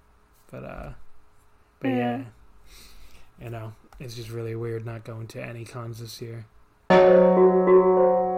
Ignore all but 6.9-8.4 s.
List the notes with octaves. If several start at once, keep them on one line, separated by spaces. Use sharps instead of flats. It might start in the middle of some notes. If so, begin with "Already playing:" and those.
Already playing: F#3 D#5
C5
F#4
F#4
C5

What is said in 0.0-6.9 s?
But uh, but Yeah. yeah, you know, it's just really weird not going to any cons this year.